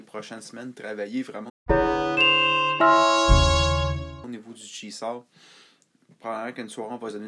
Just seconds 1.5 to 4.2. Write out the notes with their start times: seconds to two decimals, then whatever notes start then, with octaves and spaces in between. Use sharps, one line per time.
1.69 D3 B3 E4 G#4 C#5
2.17 C5 E7 F7
2.80 E4 C#5 E5 G#5 C6 E6 F6
3.29 D#2 C#3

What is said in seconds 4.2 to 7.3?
au niveau du cheesar. Probablement qu'une soirée, on va se donner